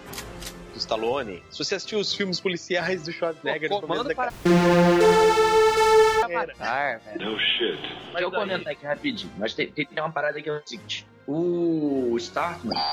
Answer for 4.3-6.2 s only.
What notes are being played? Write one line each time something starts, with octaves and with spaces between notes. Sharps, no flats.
F3
A4
A4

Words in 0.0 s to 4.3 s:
do Stallone, se você assistiu os filmes policiais do Schwarzenegger no começo Comando da para